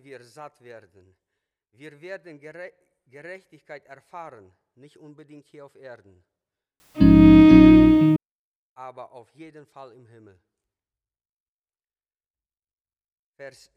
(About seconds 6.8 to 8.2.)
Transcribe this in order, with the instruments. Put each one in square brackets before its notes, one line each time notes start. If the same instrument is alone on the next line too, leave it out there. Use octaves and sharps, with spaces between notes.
[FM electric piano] A#1 G#2 F3 G#3 C#4 [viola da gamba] D#4
[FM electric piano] A#1 A#2 F#3 C#4 F4
D#3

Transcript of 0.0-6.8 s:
wir satt werden. Wir werden Gerechtigkeit erfahren, nicht unbedingt hier auf Erden